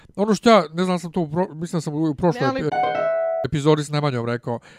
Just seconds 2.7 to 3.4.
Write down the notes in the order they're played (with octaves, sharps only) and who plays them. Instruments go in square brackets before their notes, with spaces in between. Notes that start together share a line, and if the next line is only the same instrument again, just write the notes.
[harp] F#5
C5
E5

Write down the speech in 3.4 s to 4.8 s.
epizodi s Nemanjom rekao,